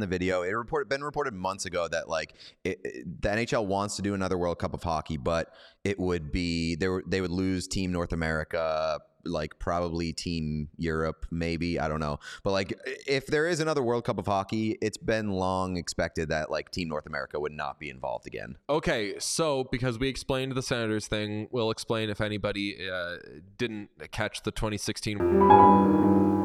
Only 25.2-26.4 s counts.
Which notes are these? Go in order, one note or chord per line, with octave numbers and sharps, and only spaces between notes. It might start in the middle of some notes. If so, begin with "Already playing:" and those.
Already playing: F2
G3
B5
G2 G#5
B5
G2
D#3
G2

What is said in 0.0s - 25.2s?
the video. It reported been reported months ago that like it, it- the NHL wants to do another World Cup of hockey, but it would be they were they would lose Team North America, like probably Team Europe, maybe I don't know. But like if there is another World Cup of hockey, it's been long expected that like Team North America would not be involved again. Okay, so because we explained the Senators thing, we'll explain if anybody uh, didn't catch the 2016